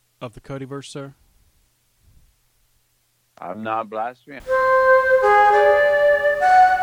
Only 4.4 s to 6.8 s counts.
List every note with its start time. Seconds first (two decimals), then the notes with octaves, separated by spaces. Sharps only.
4.47 C5
5.22 G#4
5.52 D5
6.40 F#5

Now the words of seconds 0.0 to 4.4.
of the Codyverse, sir. I'm not blaspheming.